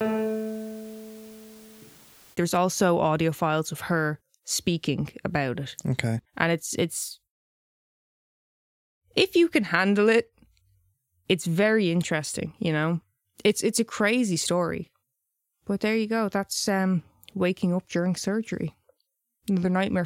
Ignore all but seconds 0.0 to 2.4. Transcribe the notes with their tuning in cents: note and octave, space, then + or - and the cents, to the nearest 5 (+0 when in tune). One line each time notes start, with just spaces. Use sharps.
A3 -15